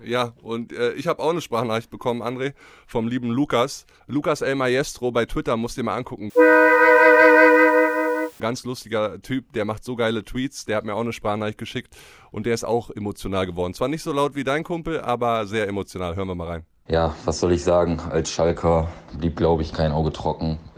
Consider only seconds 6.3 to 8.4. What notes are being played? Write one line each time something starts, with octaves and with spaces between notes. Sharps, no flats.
D#4 B4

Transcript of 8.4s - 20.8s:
Ganz lustiger Typ, der macht so geile Tweets. Der hat mir auch eine Sprachnachricht geschickt und der ist auch emotional geworden. Zwar nicht so laut wie dein Kumpel, aber sehr emotional. Hören wir mal rein. Ja, was soll ich sagen? Als Schalker blieb, glaube ich, kein Auge trocken.